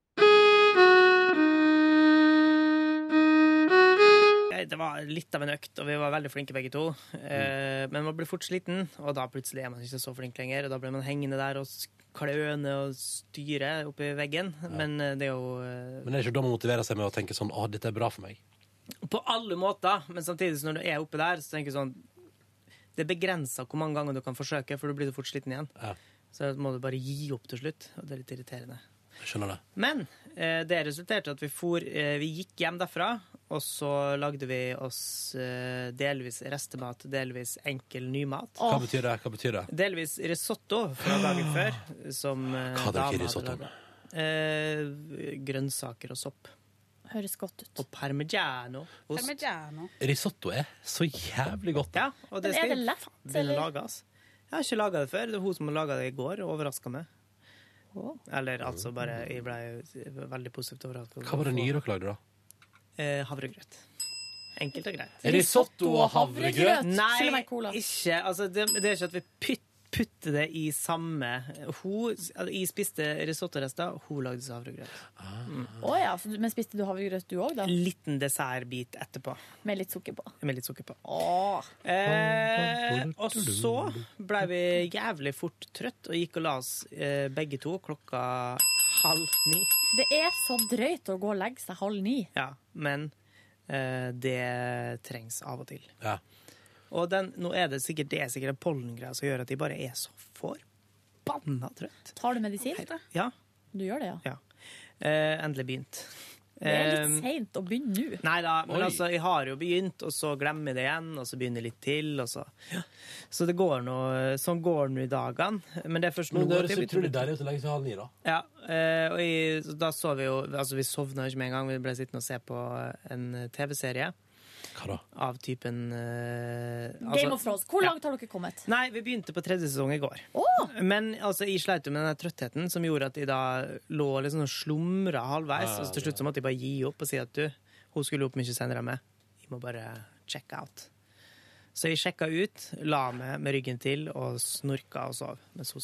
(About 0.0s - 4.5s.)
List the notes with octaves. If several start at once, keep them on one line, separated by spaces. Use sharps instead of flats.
G#4
F#4
D#4
D#4
F#4
G#4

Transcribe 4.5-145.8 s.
Det var litt av en økt, og vi var veldig flinke begge to. Eh, men man blir fort sliten, og da plutselig er man ikke så flink lenger. Og da blir man hengende der og kløne og styre oppi veggen. Men eh, det er jo eh, Men det er ikke da man motiverer seg med å tenke sånn Å, dette er bra for meg. på alle måter, men samtidig som når du er oppe der, så tenker jeg sånn Det er begrensa hvor mange ganger du kan forsøke, for du blir fort sliten igjen. Ja. Så må du bare gi opp til slutt, og det er litt irriterende. Skjønner det. Men eh, det resulterte i at vi for, eh, vi gikk hjem derfra, og så lagde vi oss eh, delvis restemat, delvis enkel nymat. Hva betyr det? Hva betyr det? Delvis risotto fra dagen før, som eh, Hva er det ikke hadde risotto? Eh, grønnsaker og sopp. Høres godt ut. Og parmigiano. Ost. Parmigiano. Risotto er så jævlig godt. Ja, og det Men er det lett, eller? Altså. Jeg har ikke laga det før. Det er hun som laga det i går og overraska meg. Eller altså bare Jeg ble veldig positivt overrasket. Hva var det nye dere lagde, da? Eh, havregrøt. Enkelt og greit. Risotto og havregrøt? Nei, ikke. Altså, det, det er ikke at vi pyt, putter det i samme Hun, altså, Jeg spiste risottorester, hun lagde havregrøt. Å ja, så du, men spiste du havregrøt du òg, da? Liten dessertbit etterpå. Med litt sukker på? Med litt sukker på. Oh. Eh, og så ble vi jævlig fort trøtt og gikk og la oss eh, begge to klokka halv ni. Det er så drøyt å gå og legge seg halv ni. Ja, men eh, det trengs av og til. Ja. Og den, nå er det sikkert det er sikkert en pollengreie som gjør at de bare er så forbanna trøtt. Tar du medisin? Ja. Du gjør det, ja? ja. Eh, endelig begynt. Det er litt Eh, seint å begynne nå. Nei da, men Oi. altså, jeg har jo begynt, og så glemmer jeg det igjen, og så begynner jeg litt til, og så Så det går nå Sånn går det nå i dagene. Men det er først nå Men det høres utrolig deilig ut å legge seg halv ni, da. Ja, eh, og jeg, da så vi jo Altså, vi sovna jo ikke med en gang. Vi ble sittende og se på en TV-serie. Hva da? Av typen eh, Game of Thrones. Hvor ja. langt har dere kommet? Nei, vi begynte på tredje sesong i går. Oh! Men altså, jeg sleit med den der trøttheten som gjorde at jeg da lå liksom og slumra halvveis. Ja, og så til slutt så måtte jeg bare gi opp og si at du, hun skulle opp mye senere enn meg. Jeg må bare check out. Så jeg sjekka ut, la meg med ryggen til og snorka og sov mens hun